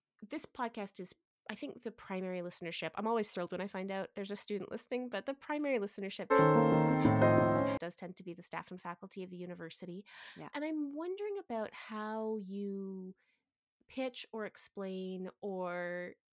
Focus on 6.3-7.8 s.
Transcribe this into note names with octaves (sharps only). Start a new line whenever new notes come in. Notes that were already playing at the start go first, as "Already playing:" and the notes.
Already playing: C#4 A4 C5
D#3
A#3
D#3
C4
A2
F3 C5 D#5
A2
C#4